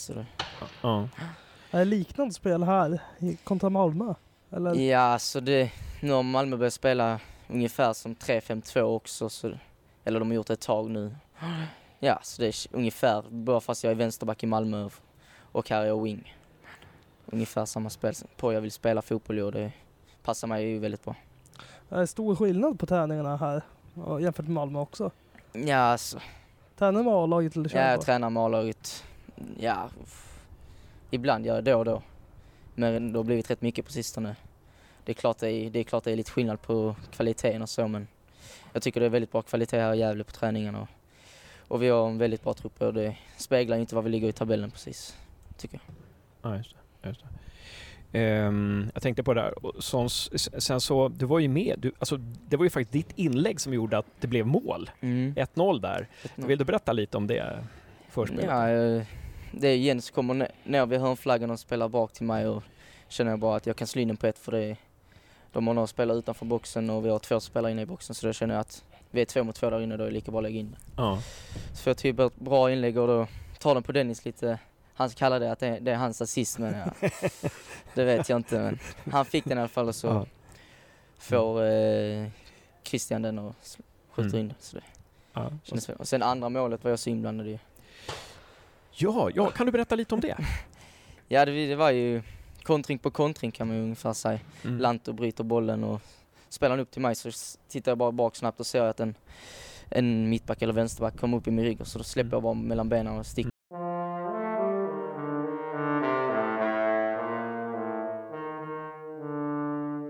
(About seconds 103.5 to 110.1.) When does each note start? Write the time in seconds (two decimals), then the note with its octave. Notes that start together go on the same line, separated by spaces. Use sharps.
103.72 F3
104.29 A3
104.57 G3
104.86 D#3
105.15 D3
105.44 D#3
105.73 D3
106.01 C3
106.30 A2
106.58 A2
107.16 A#2
107.73 A2
108.31 D#3
108.60 D#3
109.17 D3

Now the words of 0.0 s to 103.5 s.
Så det. Ja. Är det liknande spel här i- kontra Malmö? Eller? Ja, så det... Nu har Malmö börjat spela ungefär som 3-5-2 också. Så, eller de har gjort det ett tag nu. Ja, så det är ungefär, bara fast jag är vänsterback i Malmö och här är jag wing. Ungefär samma spel på jag vill spela fotboll och det passar mig ju väldigt bra. Är det stor skillnad på träningarna här jämfört med Malmö också? Ja, alltså, Tränar med A-laget eller kör Ja, jag tränar med A-laget. Ja, ibland gör jag det och då. Men det har blivit rätt mycket på sistone. Det är klart det är, det är, klart det är lite skillnad på kvaliteten och så men jag tycker det är väldigt bra kvalitet här i Gävle på träningarna. Och, och vi har en väldigt bra trupp och det speglar inte vad vi ligger i tabellen precis, tycker jag. Ja, just det. Just det. Ehm, jag tänkte på det där. Sen, sen så, du var ju med. Du, alltså, det var ju faktiskt ditt inlägg som gjorde att det blev mål. Mm. 1-0 där. Vill du berätta lite om det förspelet? Ja, eh, det är Jens kommer ne- ner vid hörnflaggan och spelar bak till mig och känner jag bara att jag kan slå in den på ett för det de har några spelare utanför boxen och vi har två spelare inne i boxen så då känner jag att vi är två mot två där inne då är det lika bra att lägga in den. Ja. Så jag typ ett bra inlägg och då tar den på Dennis lite, han kallar det att det är, det är hans assist men ja, det vet jag inte men han fick den i alla fall och så Ja. får eh, Christian den och skjuter Mm. in. Så det Ja. kändes. Och sen andra målet var jag så inblandad i. Ja, ja, kan du berätta lite om det? Ja det, det var ju kontring på kontring kan man ju ungefär säga. Mm. Lanto bryter bollen och spelar den upp till mig så tittar jag bara bak snabbt och ser att en, en mittback eller vänsterback kommer upp i min rygg och så då släpper jag bara mellan benen och sticker.